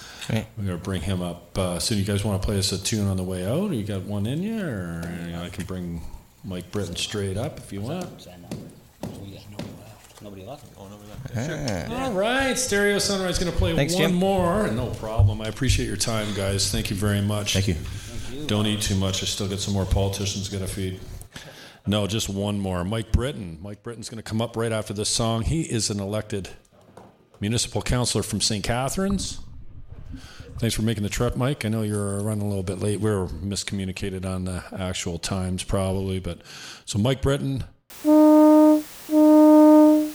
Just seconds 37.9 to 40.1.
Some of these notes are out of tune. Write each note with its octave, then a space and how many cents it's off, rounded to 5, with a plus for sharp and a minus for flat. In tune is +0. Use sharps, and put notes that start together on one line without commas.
D#4 -30
D#4 -35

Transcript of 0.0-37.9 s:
Right. we're gonna bring him up uh, soon. You guys want to play us a tune on the way out? Or you got one in you, or you know, I can bring Mike Britton straight up if you want. Is that number? Yeah, nobody left. Nobody left. Oh no, that. Ah. All right, Stereo Sunrise going to play Thanks, one Jim. more. No problem. I appreciate your time, guys. Thank you very much. Thank you. Don't eat too much. I still got some more politicians got to feed. No, just one more. Mike Britton. Mike Britton's going to come up right after this song. He is an elected municipal councilor from St. Catharines. Thanks for making the trip, Mike. I know you're running a little bit late. We are miscommunicated on the actual times, probably. But so, Mike Britton,